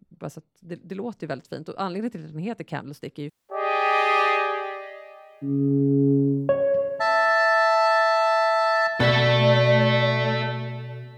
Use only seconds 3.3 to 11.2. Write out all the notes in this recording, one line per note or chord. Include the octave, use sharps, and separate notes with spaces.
G4 G#4 D5 D#5
C#3
C#5
E5 A5
B2 A4 D5 E5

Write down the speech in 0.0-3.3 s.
så det, det, låter väldigt fint och anledningen till att den heter Candlestick är ju